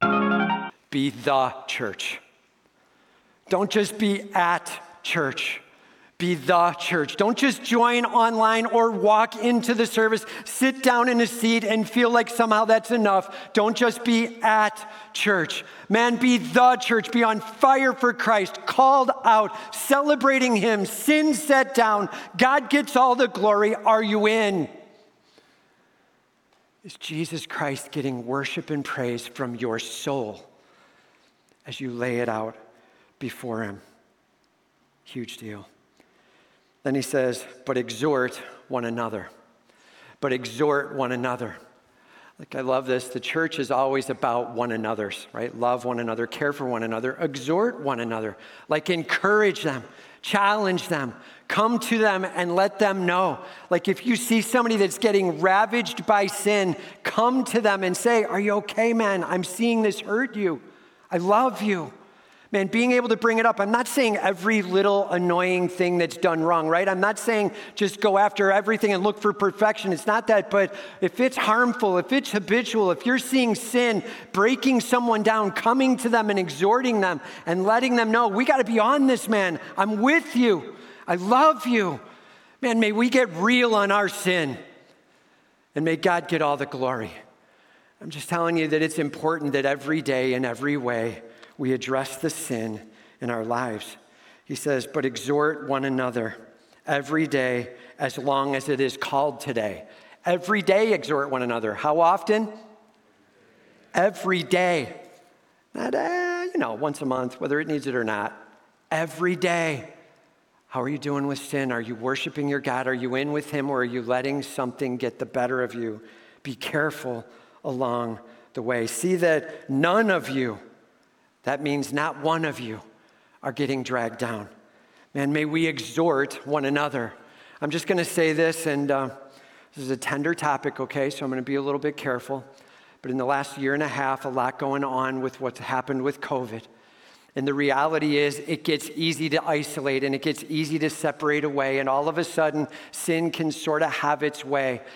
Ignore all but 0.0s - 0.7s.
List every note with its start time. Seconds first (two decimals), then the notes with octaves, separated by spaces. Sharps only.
0.02 F3 G#3 C#4 F5
0.12 D#5
0.22 C#5
0.31 F5
0.40 G5
0.50 A#5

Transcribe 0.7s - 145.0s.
be the church. Don't just be at church, be the church. Don't just join online or walk into the service, sit down in a seat and feel like somehow that's enough. Don't just be at church. Man, be the church. Be on fire for Christ, called out, celebrating Him, sin set down. God gets all the glory. Are you in? is Jesus Christ getting worship and praise from your soul as you lay it out before Him. Huge deal. Then he says, but exhort one another. But exhort one another. Like, I love this. The church is always about one another's, right? Love one another, care for one another, exhort one another, like, encourage them, challenge them, come to them and let them know. Like, if you see somebody that's getting ravaged by sin, come to them and say, Are you okay, man? I'm seeing this hurt you. I love you man, being able to bring it up. I'm not saying every little annoying thing that's done wrong, right? I'm not saying just go after everything and look for perfection. It's not that, but if it's harmful, if it's habitual, if you're seeing sin, breaking someone down, coming to them and exhorting them and letting them know, we got to be on this, man. I'm with you. I love you. Man, may we get real on our sin and may God get all the glory. I'm just telling you that it's important that every day in every way, we address the sin in our lives. He says, but exhort one another every day as long as it is called today. Every day, exhort one another. How often? Every day. Not, uh, you know, once a month, whether it needs it or not. Every day. How are you doing with sin? Are you worshiping your God? Are you in with Him or are you letting something get the better of you? Be careful along the way. See that none of you that means not one of you are getting dragged down. Man, may we exhort one another. I'm just going to say this, and uh, this is a tender topic, okay? So I'm going to be a little bit careful. But in the last year and a half, a lot going on with what's happened with COVID. And the reality is, it gets easy to isolate and it gets easy to separate away. And all of a sudden, sin can sort of have its way.